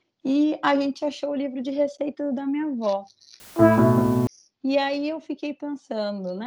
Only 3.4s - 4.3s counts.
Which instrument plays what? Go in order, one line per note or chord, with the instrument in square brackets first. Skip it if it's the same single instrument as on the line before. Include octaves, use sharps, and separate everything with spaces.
[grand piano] A2 [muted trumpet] E4
[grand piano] B2
B2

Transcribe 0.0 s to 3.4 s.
e a gente achou o livro de receitas da minha avó.